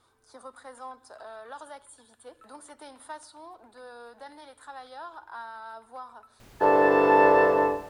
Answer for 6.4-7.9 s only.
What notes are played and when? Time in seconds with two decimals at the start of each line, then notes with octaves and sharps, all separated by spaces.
6.60 C2 G2 D3 A5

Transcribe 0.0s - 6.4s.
qui représente euh, leurs activités. Donc c'était une façon d'amener les travailleurs à avoir